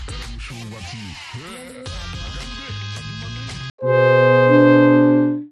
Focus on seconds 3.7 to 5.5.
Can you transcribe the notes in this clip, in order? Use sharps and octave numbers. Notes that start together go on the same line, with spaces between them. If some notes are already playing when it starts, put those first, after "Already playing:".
B2 G#4 C5
D4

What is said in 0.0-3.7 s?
era mshow wati agambe abimami